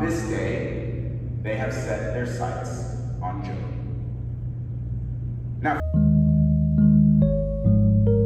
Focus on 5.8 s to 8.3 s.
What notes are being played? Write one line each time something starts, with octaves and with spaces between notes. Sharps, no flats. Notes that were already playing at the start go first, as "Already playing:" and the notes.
Already playing: D#2 D#5
D#3 G#3
D#2
D#3 G#3
G#1 C#5
G#2 F3 G#3
A#4